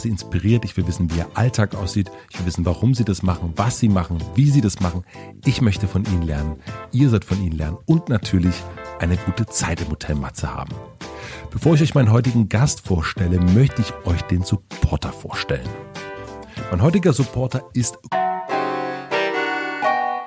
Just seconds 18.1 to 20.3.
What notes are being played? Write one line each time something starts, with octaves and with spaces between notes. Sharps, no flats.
F#3 E5 F#5 C6
C#3 F#3 D#4 G4 C5
E3 G3 E4 G4 A#4
D#3 D4 F#4
B3 D#5 G5 G#5 C#6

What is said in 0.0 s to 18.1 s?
sie inspiriert. Ich will wissen, wie ihr Alltag aussieht. Ich will wissen, warum sie das machen, was sie machen, wie sie das machen. Ich möchte von ihnen lernen. Ihr sollt von ihnen lernen und natürlich eine gute Zeit im Hotel Matze haben. Bevor ich euch meinen heutigen Gast vorstelle, möchte ich euch den Supporter vorstellen. Mein heutiger Supporter ist